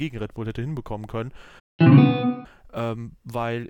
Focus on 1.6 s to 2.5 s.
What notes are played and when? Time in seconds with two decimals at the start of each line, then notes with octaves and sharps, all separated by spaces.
1.81 E3
1.86 C3
1.92 C#3
1.98 B3